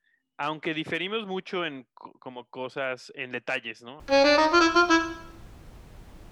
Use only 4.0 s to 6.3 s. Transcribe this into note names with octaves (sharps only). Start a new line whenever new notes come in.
C#4
D4
D#4
F4
E4
F4
E4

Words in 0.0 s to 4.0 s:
aunque diferimos mucho en como cosas, en detalles, ¿no?